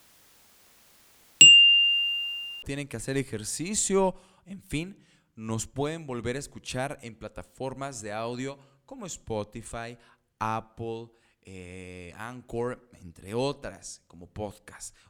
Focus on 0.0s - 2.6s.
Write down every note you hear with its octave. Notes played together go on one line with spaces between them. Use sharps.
F7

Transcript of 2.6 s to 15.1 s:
tienen que hacer ejercicio, en fin, nos pueden volver a escuchar en plataformas de audio como Spotify, Apple, eh, Anchor, entre otras, como podcast.